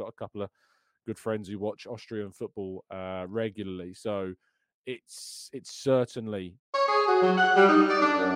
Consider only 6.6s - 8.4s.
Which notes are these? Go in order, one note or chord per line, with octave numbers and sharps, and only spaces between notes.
C#5
G#4
F#4
F#3
F#5
G3
D#4
D5
D4
F#2